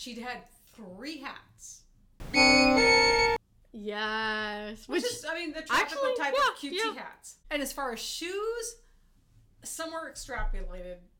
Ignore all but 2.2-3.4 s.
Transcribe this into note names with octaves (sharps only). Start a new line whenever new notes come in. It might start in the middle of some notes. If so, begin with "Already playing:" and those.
C4 D4 C#7 D#7
A#4 A5 C#7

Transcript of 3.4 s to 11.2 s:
yes. Which, Which, is, I mean, the tropical Actually, type yeah, of cutesy yeah. hats. And as far as shoes, some were extrapolated.